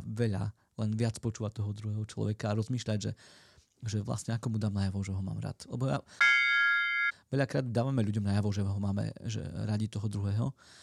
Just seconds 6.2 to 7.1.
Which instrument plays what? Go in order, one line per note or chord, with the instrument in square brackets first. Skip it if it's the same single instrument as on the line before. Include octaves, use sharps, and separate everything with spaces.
[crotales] F6 G#6 C7 C#7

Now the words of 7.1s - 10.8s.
veľakrát dávame ľuďom najavo, že ho máme že radi toho druhého,